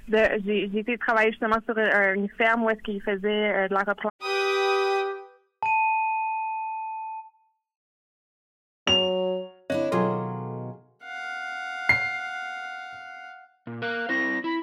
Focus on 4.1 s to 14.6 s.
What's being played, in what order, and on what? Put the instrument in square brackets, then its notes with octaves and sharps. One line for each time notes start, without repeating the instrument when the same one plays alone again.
[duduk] G4 [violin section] B4 G5 D#6
[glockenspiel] A5 D#7
[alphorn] F#3 [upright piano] F7
[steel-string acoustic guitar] D3 D4 E4 [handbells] C4 C#5 D#5
[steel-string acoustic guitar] B2 D#3 F#3 [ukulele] F4 G#4 [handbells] A4
[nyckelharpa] F5 F#5
[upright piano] C7
[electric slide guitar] A#2
[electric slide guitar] A#4 F5 [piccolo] F#6
[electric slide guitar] C4 E4 C5 [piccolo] A#6
[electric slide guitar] E4 [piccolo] B5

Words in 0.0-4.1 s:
j'ai, j'ai été travailler justement sur une ferme où est-ce qu'ils faisaient de la